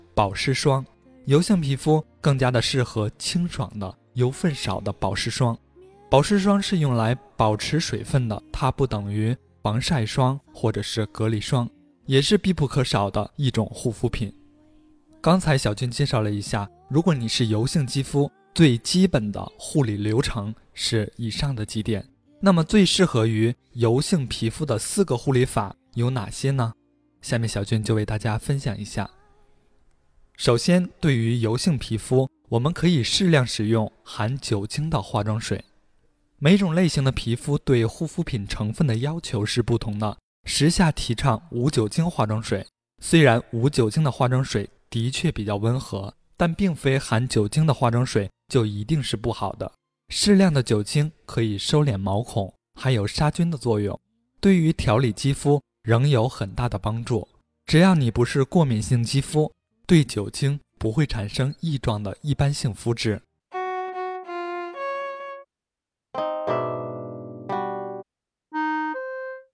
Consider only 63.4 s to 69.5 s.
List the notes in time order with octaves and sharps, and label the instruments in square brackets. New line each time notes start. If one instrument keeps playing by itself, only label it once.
[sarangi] F#4
F#4
F4
C#5
[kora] C4 D#4
G#2 B2 D4 E5
G3 F#4
[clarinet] D#4
C5